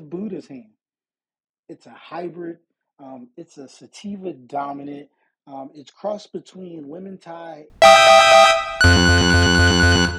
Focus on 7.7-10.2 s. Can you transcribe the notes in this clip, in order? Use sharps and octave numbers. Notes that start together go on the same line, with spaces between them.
E5 G5 D#6
F2 F#6